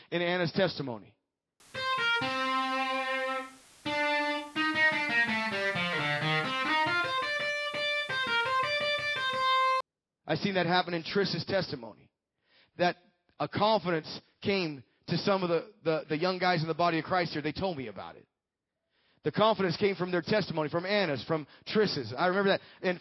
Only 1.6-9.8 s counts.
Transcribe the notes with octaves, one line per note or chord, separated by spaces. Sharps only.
C5
A#4
C4
D4
D#4
D#4
D4
A#3
A3
G3
F3
D#3
D3
D#3
C4
D4
D#4
F4
C5
D5
D5
D5
C5
A#4
C5
D5
D5
D5
C5
C5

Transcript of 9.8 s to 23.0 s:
I seen that happen in Trish's testimony. That a confidence came to some of the, the, the young guys in the body of Christ here. They told me about it. The confidence came from their testimony, from Anna's, from Triss's. I remember that. And